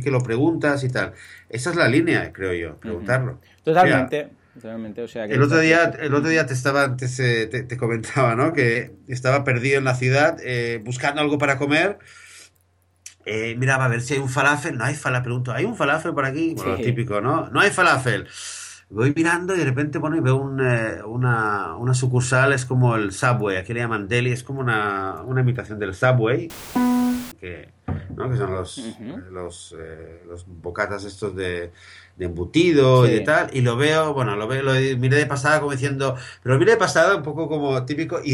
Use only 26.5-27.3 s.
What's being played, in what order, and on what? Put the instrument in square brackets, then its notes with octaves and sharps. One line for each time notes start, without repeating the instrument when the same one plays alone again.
[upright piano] B3